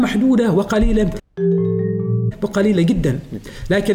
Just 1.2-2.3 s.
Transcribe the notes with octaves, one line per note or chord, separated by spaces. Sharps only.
F3 G4
A4
A2
A4
G3
A#2